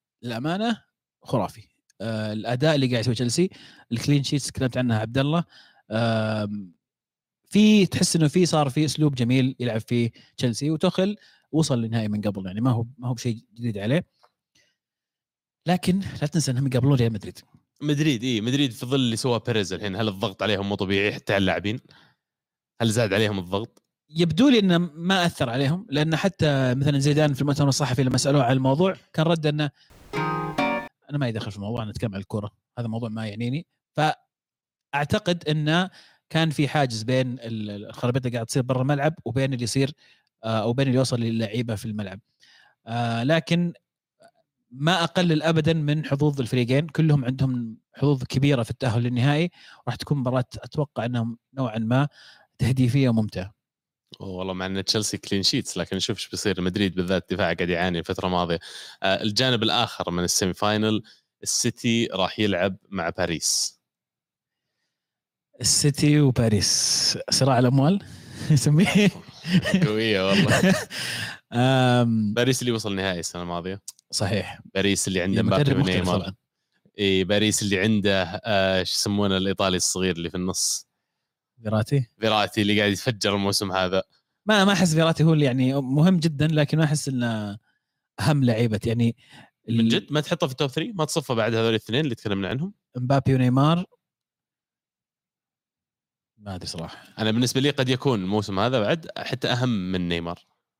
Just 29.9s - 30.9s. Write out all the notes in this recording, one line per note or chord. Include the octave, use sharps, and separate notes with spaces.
D#3 F3 G#4
F#3 A#3 C#4 D5 F#5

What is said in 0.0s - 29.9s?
للأمانة خرافي. آه الأداء اللي قاعد يسويه تشيلسي ال clean sheets تكلمت عنها عبد الله آم، في تحس إنه في صار في أسلوب جميل يلعب فيه تشيلسي وتوخل وصل للنهائي من قبل يعني ما هو ما هو بشيء جديد عليه. لكن لا تنسى انهم يقابلون ريال مدريد. مدريد اي مدريد في ظل اللي سواه بيريز الحين هل الضغط عليهم مو طبيعي؟ حتى على اللاعبين؟ هل زاد عليهم الضغط؟ يبدو لي إنه ما أثر عليهم لأن حتى مثلا زيدان في المؤتمر الصحفي لما سألوه عن الموضوع كان رد إنه